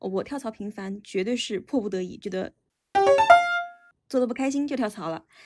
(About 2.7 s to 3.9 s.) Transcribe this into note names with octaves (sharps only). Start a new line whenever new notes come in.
G4
C#5
A5
F5